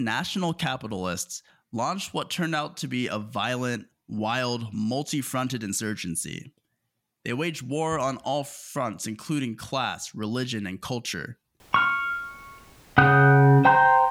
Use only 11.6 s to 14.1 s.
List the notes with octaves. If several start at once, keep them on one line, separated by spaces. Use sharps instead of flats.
C#6 F6
C#3 F#5 D#6 F#6 G6
C5 G5 A#5 C6 G6